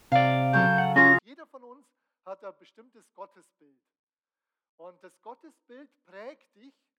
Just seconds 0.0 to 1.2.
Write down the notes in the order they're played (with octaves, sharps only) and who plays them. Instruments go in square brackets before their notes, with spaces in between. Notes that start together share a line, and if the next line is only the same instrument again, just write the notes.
[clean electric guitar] C3 D5 [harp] F5
[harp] C#3 F#3 A4 [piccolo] G6
[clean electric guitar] F#5
[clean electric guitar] C#4 [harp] F4 G#4 [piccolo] A#6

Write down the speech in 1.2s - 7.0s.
Jeder von uns hat ein bestimmtes Gottesbild. Und das Gottesbild prägt dich,